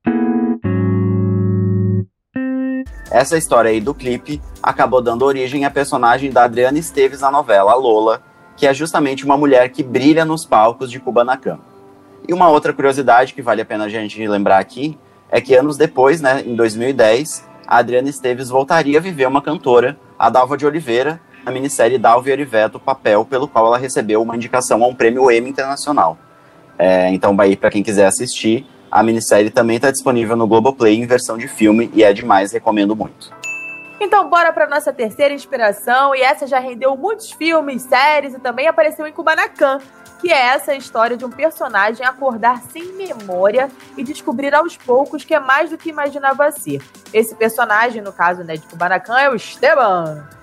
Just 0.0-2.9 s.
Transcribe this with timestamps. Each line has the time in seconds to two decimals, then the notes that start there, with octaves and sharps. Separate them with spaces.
0.07 A#3 B3 E4 G#4 A4 F#5
0.64 G#2 F#3 C#4
2.36 C4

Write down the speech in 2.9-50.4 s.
Essa história aí do clipe acabou dando origem à personagem da Adriana Esteves na novela Lola, que é justamente uma mulher que brilha nos palcos de Kubanacan. E uma outra curiosidade que vale a pena a gente lembrar aqui é que anos depois, né, em 2010, a Adriana Esteves voltaria a viver uma cantora, a Dalva de Oliveira, na minissérie Dalva e Oriveto, papel pelo qual ela recebeu uma indicação a um prêmio Emmy Internacional. É, então, aí, para quem quiser assistir, a minissérie também está disponível no Globoplay em versão de filme e é demais, recomendo muito. Então, bora para nossa terceira inspiração, e essa já rendeu muitos filmes, séries e também apareceu em Kubanacan, que é essa história de um personagem acordar sem memória e descobrir aos poucos que é mais do que imaginava ser. Esse personagem, no caso né, de Kubanacan, é o Esteban,